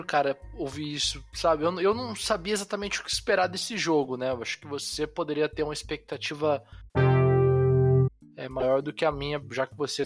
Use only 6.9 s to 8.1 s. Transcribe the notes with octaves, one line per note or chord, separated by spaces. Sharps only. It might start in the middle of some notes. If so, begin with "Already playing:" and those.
F2 C3 G4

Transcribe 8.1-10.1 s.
é, maior do que a minha, já que você